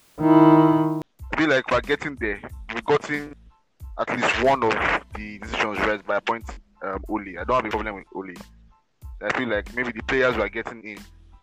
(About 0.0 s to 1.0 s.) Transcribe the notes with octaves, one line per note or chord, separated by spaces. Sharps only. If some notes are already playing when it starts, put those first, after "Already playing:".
D#3 E4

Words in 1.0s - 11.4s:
I feel like we're getting there. We've gotten at least one of the decisions right by appointing um, Ole. I don't have a problem with Ole. I feel like maybe the players we're getting in